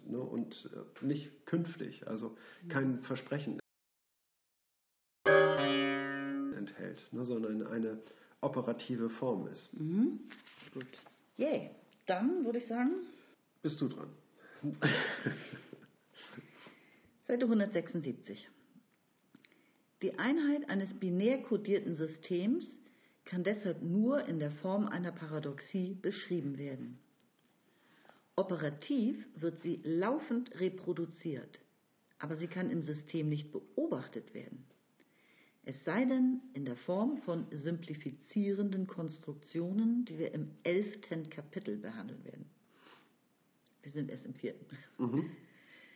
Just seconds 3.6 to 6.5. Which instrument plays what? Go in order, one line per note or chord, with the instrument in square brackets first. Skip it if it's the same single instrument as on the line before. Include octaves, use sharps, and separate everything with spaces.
[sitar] D#3 D4 [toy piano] G4 C#5 D5
[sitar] C#3